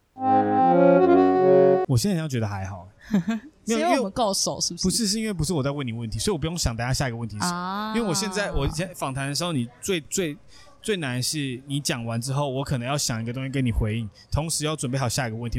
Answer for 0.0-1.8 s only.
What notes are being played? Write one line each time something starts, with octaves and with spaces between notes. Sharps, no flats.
G#2 C4
C4
F3
C#4
F#2 F#4
F4
F#4
C#3 F#3